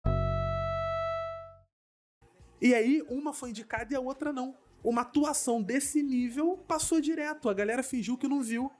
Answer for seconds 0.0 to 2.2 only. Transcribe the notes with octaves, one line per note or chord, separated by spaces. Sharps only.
F#1 E5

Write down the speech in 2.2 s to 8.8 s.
E aí, uma foi indicada e a outra não. Uma atuação desse nível passou direto. A galera fingiu que não viu.